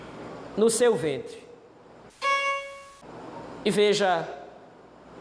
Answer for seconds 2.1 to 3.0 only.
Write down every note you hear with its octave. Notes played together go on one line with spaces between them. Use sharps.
C#5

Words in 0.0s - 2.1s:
no seu ventre.